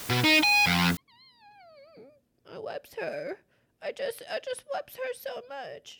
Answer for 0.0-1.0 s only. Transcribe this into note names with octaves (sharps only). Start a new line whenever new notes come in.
B2
D#4
G#5
F2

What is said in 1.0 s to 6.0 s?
Mm. I wept her. I just I just wept her so much.